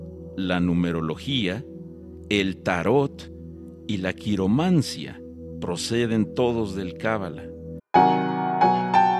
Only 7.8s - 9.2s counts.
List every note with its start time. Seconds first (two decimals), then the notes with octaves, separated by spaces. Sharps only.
7.94 C3 D#3 F#3 F#5 G#5
8.61 B2 F#3 F#5 G#5
8.94 G5 A5